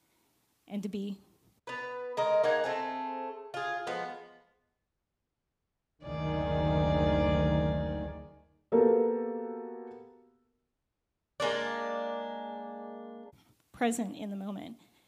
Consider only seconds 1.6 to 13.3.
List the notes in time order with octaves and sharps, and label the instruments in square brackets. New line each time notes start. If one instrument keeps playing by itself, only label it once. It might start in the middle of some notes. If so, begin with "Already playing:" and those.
[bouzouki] B3 B4
G#3 A#4 D#5
A#3 D#4 F#5 G#5
A3 C4 G#4
F4 G#4
F3 G#3 B3
[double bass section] F#1 D2 D#3 [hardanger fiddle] G#4 D5
[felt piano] A#3 B3 F#4 G4 A4 A#4
[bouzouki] G#3 A#3 D4 D5